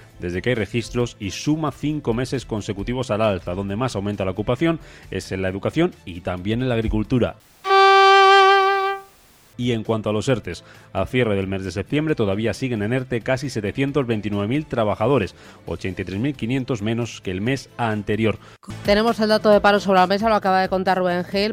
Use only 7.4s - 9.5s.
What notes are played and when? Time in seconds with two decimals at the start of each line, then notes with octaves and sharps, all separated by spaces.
7.68 G4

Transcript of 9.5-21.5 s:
Y en cuanto a los ERTES, a cierre del mes de septiembre todavía siguen en ERTE casi 729.000 trabajadores, 83.500 menos que el mes anterior. Tenemos el dato de paro sobre la mesa, lo acaba de contar Rubén Gil.